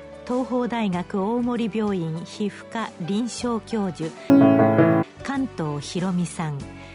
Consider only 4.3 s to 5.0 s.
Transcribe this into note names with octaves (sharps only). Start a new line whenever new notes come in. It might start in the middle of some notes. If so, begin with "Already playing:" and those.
Already playing: A2 E3 G#3 C#4
A2
A2
E3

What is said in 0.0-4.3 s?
東邦大学大森病院皮膚科臨床教授